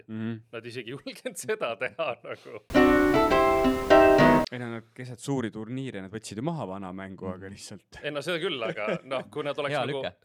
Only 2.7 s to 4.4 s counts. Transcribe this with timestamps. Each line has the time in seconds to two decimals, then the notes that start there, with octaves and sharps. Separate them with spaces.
2.74 C4 D4 F#4
3.14 E4 A4
3.30 E4 G4 C5
3.64 C4
3.90 D#4 G4 C5 E5
4.18 D#3 F#3 G#3 B3 E4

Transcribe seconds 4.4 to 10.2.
ei no nad keset suuri turniire, nad võtsid ju maha vana mängu, aga lihtsalt ei no seda küll, aga noh, kui nad oleks Hea nagu lüke.